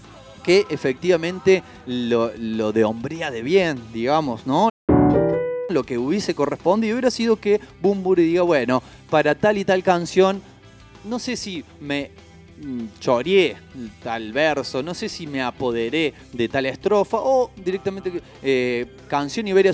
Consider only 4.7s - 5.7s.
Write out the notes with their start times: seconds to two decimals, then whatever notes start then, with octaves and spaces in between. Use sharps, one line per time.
4.89 A1 D2 B2 D3 E3 F#3
5.13 E3 G4 A#4 D5
5.33 B4